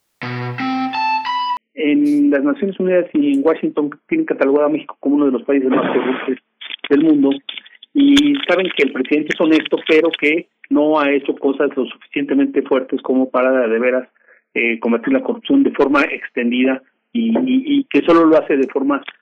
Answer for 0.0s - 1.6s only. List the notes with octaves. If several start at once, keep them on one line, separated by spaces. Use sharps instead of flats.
B2
C4
A5
B5